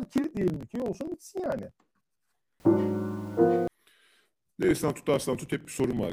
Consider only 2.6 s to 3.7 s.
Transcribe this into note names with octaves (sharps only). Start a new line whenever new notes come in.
G#2 F#3 D4
F3 B3 F4 A#4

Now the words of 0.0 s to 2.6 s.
kilitleyelim ülkeyi olsun bitsin yani.